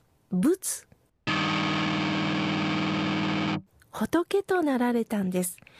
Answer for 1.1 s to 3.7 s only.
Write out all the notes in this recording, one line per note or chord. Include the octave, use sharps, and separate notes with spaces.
G2 D#3